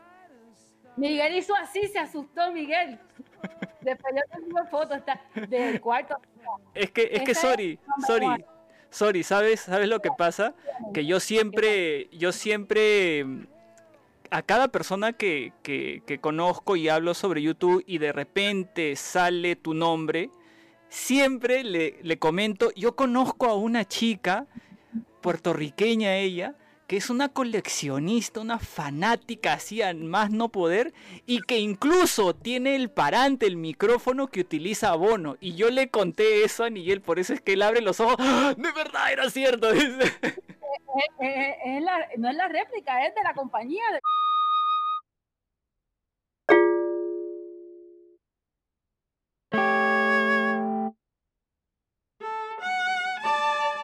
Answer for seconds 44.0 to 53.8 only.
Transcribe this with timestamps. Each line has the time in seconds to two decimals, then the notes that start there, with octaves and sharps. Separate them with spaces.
44.04 D#6
46.49 F4 G#4 D5
49.54 A3 G4 C#5
52.22 A4
52.61 F#5
53.20 D5 A5